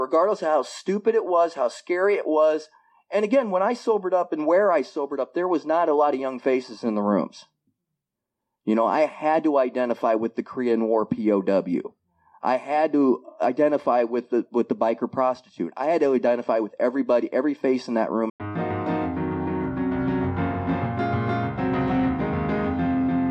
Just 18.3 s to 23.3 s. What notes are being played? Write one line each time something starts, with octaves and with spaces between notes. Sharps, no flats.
G#2
F3 A#3 D#4 F#4
G#2
F3 A#3 D#4 F#4
F2
D#3 F#3
F2
D#3 F#3
C2
C3 F#3 C#4
C2
C3 F#3 C#4
F#1
F#2 F3 A#3 C#4
F#1
F#2 F3 A#3 C#4
A#2
G#3 C#4 F4
A#2
G#3 C#4 F4
C#2
C3 F#3 C4 F#4
C#2
C3 F#3 C4 F#4
D#2
D#3 G#3 D#4
D#2
D#3 G#3 D#4
F2
C3 F3
F2
C3 F3